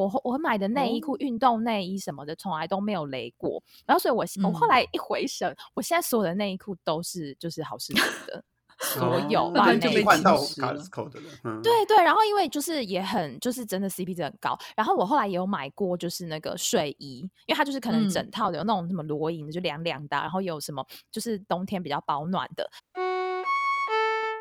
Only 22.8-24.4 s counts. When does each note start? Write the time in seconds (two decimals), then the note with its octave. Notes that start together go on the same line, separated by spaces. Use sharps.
22.97 F#4
23.46 C#6
23.90 A4